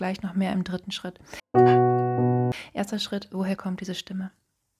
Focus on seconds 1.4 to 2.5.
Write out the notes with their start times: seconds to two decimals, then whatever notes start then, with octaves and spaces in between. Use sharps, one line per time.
1.54 B2 F#4
2.18 B2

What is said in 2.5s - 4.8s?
Erster Schritt, woher kommt diese Stimme?